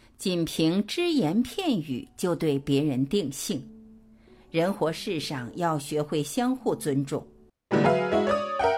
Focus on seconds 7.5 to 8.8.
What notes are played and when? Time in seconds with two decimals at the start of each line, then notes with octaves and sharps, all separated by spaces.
7.71 A#2 D3 E3 G3 G#3
7.84 F#3 G#4 B4 E5 F5
8.12 G#3 E4 F#4
8.27 C#5 D5 D#6
8.59 A#4 E5 F#5 G5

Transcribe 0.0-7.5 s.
仅凭只言片语就对别人定性，人活世上要学会相互尊重，